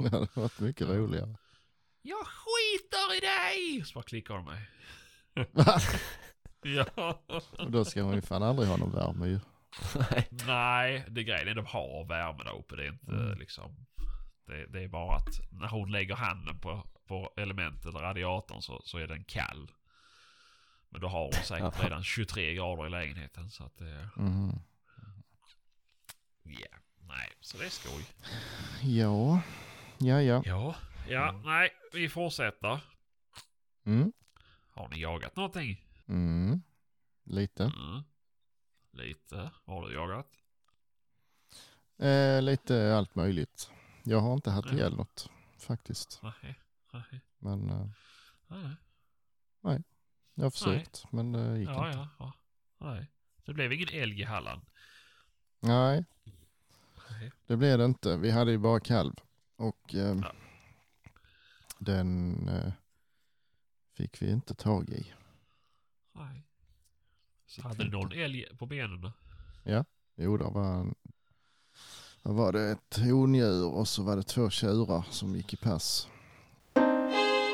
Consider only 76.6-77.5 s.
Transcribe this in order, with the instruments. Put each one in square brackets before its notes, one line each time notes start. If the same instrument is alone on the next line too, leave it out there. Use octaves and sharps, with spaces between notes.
[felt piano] C4 D4 D#4
[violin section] G#4 C5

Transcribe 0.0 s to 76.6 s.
Det hade varit mycket roligare. Jag skiter i dig! Så bara klickar hon mig. ja. Och då ska man ju fan aldrig ha någon värme ju. Nej. Nej, det grejen är de har värme där uppe. Det är inte Mm. liksom... Det, det är bara att när hon lägger handen på, på elementet eller radiatorn så, så är den kall. Men då har hon säkert redan 23 grader i lägenheten så att det... Mhm. Ja, nej, så det är skoj. Ja, ja, ja. Ja, ja, nej, vi fortsätter. Mm. Har ni jagat någonting? Mm. Lite. Mm. Lite. Vad har du jagat? Eh, lite allt möjligt. Jag har inte haft ihjäl något faktiskt. Nej, nej, Men eh, nej. jag har försökt. Men det gick Ja, inte. ja, ja. Nej. Det blev ingen älg i Halland. Nej, Nej. det blev det inte. Vi hade ju bara kalv. Och eh, Ja. den eh, fick vi inte tag i. Nej. Så hade du någon älg på benen då? Jo, där var, en, där var det ett hondjur och så var det två tjurar som gick i pass.